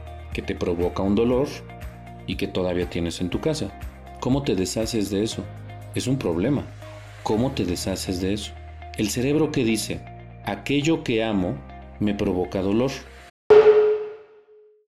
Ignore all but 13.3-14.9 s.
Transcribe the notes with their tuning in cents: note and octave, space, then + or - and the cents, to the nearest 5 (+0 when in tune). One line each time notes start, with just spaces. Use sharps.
G#4 +40